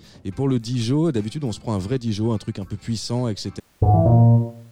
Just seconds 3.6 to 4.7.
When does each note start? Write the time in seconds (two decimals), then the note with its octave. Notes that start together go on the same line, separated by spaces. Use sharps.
3.82 G#2
3.94 E3
4.05 A#2